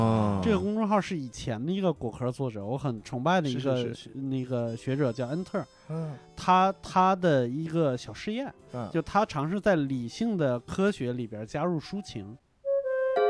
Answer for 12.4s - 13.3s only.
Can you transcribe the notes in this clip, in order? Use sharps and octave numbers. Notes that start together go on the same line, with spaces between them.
C#5
C5
G#4 F5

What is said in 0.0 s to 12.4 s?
哦，这个公众号是以前的一个果壳作者，我很崇拜的一个那个学者叫恩特，嗯他他的一个小试验，嗯就他尝试在理性的科学里边加入抒情。